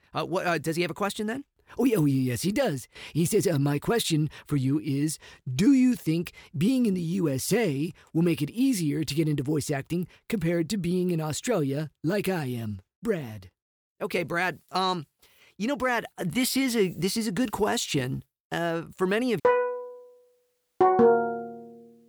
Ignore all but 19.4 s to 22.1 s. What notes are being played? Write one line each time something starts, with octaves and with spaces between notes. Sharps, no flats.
B4
F#4
A#3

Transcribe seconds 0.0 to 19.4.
Uh, what, uh, does he have a question then? Oh, yeah, oh, yes, he does. He says, uh, My question for you is Do you think being in the USA will make it easier to get into voice acting compared to being in Australia like I am? Brad. Okay, Brad. Um, you know, Brad, this is a this is a good question uh, for many of